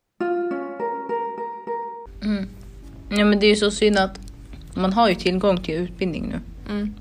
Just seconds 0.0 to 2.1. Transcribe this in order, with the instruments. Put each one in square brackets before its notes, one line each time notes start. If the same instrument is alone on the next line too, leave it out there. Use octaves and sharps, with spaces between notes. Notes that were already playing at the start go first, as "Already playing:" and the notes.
[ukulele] F4
C#4
A#4
A#4
A#4
A#4